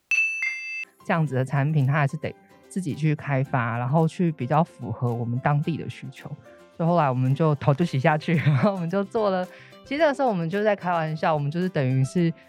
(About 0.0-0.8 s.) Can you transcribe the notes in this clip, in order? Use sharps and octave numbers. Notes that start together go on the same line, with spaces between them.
E7
C7